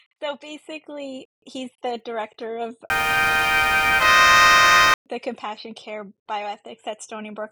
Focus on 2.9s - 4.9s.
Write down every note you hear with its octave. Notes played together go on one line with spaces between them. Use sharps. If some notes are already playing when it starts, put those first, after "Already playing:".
Already playing: F4 A#4 D#5 G5
A3 D4 F4 C5 D#5